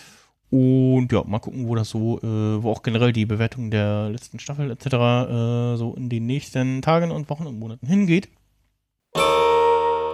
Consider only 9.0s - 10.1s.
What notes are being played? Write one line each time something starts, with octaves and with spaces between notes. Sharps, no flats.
D#2 A4 A#4 D6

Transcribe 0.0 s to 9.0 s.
Und ja, mal gucken, wo das so, äh, wo auch generell die Bewertung der letzten Staffel etc. Äh, so in den nächsten Tagen und Wochen und Monaten hingeht.